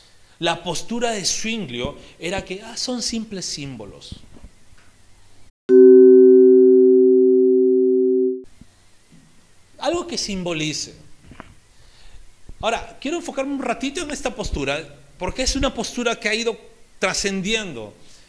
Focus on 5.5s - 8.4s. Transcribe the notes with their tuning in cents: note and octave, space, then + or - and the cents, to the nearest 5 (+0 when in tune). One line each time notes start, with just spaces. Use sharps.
C4 +0 F#4 +45